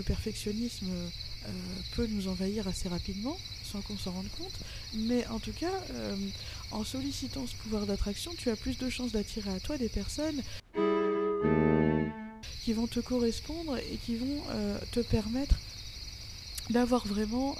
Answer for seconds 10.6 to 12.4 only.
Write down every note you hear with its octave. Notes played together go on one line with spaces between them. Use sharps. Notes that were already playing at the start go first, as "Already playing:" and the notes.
G3 E4 G#4
D#2 A3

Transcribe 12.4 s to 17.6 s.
qui vont te correspondre et qui vont te permettre d'avoir vraiment